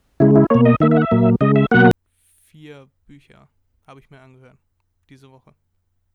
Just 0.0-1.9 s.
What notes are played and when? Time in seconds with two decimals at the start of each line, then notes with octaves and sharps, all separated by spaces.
0.20 C#3 G#3 E4
0.36 E4
0.50 B2 A#3 C#5
0.65 D#5
0.80 D#3 A#3 E5
0.91 E5
0.97 F#5
1.01 E5
1.11 A#2 F#3 A#3
1.41 C#3 G#3 D#5
1.56 E5
1.71 B2 F#3 A#3 F#5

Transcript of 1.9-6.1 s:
vier Bücher habe ich mir angehört diese Woche.